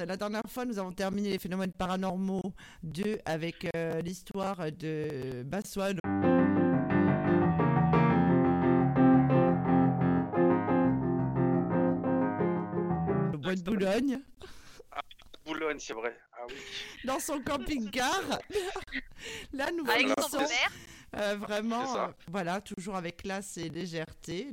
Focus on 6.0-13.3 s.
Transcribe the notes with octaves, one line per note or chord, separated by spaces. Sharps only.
G2
F3 C4
G2
F3 C4
G1
G2 F3
G1
G2 F3
E2
C#3 E3 A#3
E2
C#3 E3 A#3
F2
C3 F3
F2
C3 F3
C#2
C3 F3 C4
C#2
C3 F3 C4
F1
F2 C3
F1
F2 C3
G#2
F3 C4 F4 G#4
G#2
F3 C4 F4 G#4
C2
C3 F3
C2
C3 F3
A#1
G#2 F3 C4
A#1
G#2 F3 C4
G#2
F3 G#3
G#2
F3 G#3
E2
C#3 E3 G3